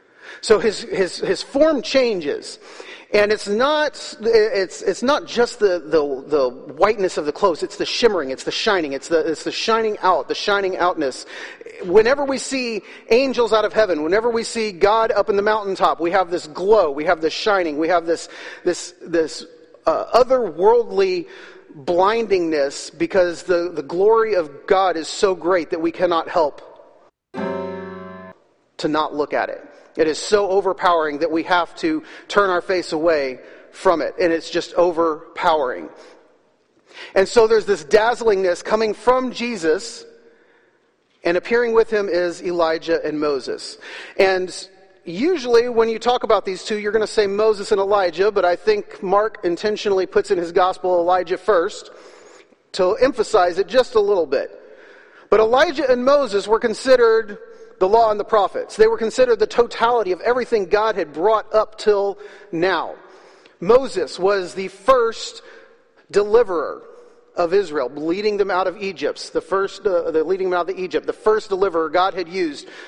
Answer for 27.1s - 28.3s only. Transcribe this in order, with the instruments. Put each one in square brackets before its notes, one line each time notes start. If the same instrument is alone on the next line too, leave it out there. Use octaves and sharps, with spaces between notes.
[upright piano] F#2 F#3 C4 G4